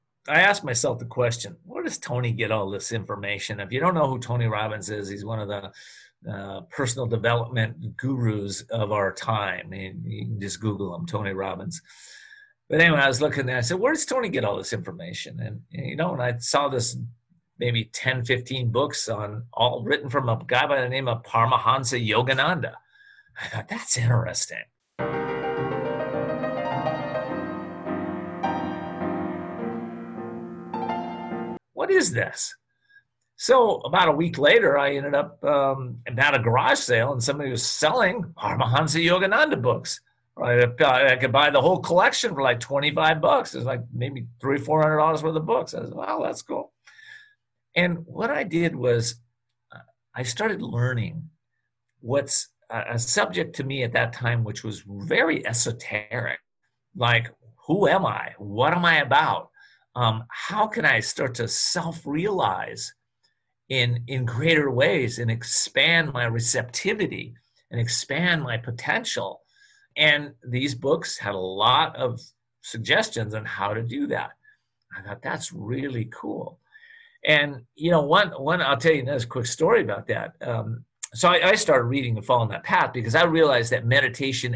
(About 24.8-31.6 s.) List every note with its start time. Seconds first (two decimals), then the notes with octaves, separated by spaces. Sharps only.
24.99 C2 C3 D#3 A#4 D5
25.13 G4 A#4
25.28 G4 A#4
25.43 G4 A#4
25.56 C2 C3 D#3 G4 A#4
25.71 A4 C5
25.85 A#4 D5
25.99 C5 D#5
26.14 C2 C3 D#3 A#4 D5
26.28 C5 D#5
26.43 C5 D#5
26.57 D5 F5
26.65 A#5
26.71 C2 C3 D#3 F5 A5
26.86 D#5 G5
27.00 D5 F5
27.14 C5 D#5
27.28 G2 F3 C4 D#4
27.86 G2 F3 C4 D#4
28.43 G2 F3 C4 D#4 G5 A#5
29.01 G2 F3 C4 D#4
29.58 A2 F3 A#3
30.15 A2 F3 A#3
30.73 A2 F3 A#3 A5
30.82 G5
30.89 F5 A5
31.31 A2 F3 A#3